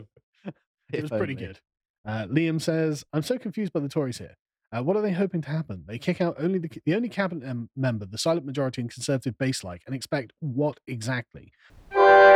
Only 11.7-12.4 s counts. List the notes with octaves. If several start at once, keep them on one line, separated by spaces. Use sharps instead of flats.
F4 G4 B4 D5 G5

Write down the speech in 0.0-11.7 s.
It was pretty good. Uh, Liam says, "I'm so confused by the Tories here. Uh, what are they hoping to happen? They kick out only the, the only cabinet um, member, the silent majority and conservative base like, and expect what exactly?